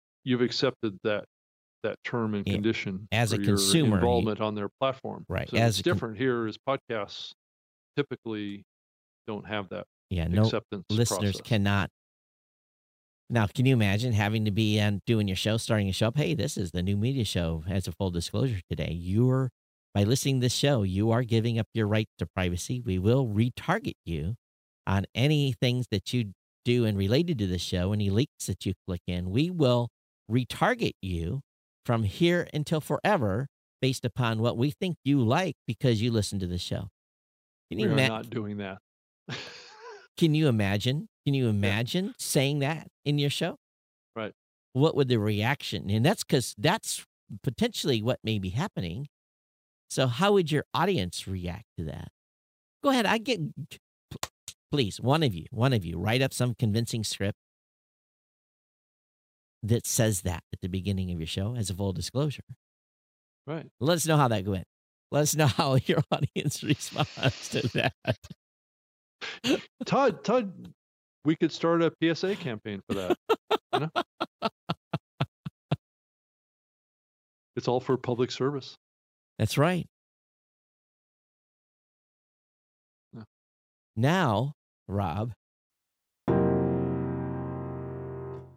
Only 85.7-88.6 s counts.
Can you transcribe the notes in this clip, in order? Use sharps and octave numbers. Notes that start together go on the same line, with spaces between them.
F2 C3 F#3 A#3 C4 E4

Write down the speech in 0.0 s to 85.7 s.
you've accepted that that term and Yeah. condition As a consumer, involvement on their platform. Right, So as it's a con- different here podcasts typically don't have that yeah no listeners process. cannot now can you imagine having to be on doing your show starting a show up hey this is the new media show as a full disclosure today you're by listening to this show you are giving up your right to privacy we will retarget you on any things that you do and related to the show any links that you click in we will retarget you from here until forever based upon what we think you like because you listen to the show can you We are ima- not doing that. can you imagine? Can you imagine saying that in your show? Right. What would the reaction? And that's because that's potentially what may be happening. So, how would your audience react to that? Go ahead. I get, please, one of you, one of you, write up some convincing script that says that at the beginning of your show as a full disclosure. right. Let us know how that went. Let us know how your audience responds to that. Todd, Todd, we could start a PSA campaign for that. you know? It's all for public service. That's right. Now, Rob,